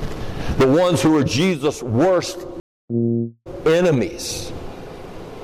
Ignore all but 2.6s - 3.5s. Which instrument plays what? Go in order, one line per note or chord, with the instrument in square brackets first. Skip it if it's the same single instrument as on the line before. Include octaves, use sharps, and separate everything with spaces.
[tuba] A#2